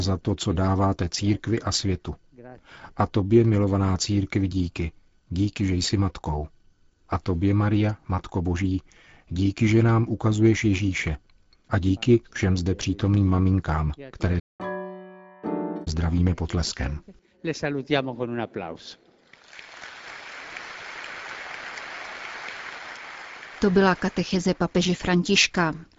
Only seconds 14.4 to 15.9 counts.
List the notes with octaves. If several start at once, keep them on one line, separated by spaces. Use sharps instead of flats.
F#3 D5 B5 G#6
D#3 F3 F#3 G#3 A3 D4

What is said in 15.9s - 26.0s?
zdravíme potleskem. To byla katecheze papeže Františka.